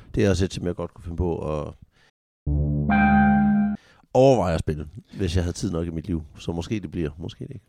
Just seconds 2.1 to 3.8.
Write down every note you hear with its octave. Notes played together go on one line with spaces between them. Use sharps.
D2
G#3 F5 G5